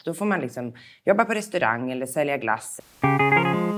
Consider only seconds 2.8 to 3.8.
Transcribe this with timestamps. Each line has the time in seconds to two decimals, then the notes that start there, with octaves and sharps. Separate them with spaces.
3.03 C#3 G4
3.19 C#3 G#4
3.32 G#4
3.36 F3 A#4
3.45 G#4
3.53 G#3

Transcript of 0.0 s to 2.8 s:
Då får man liksom jobba på restaurang eller sälja glass.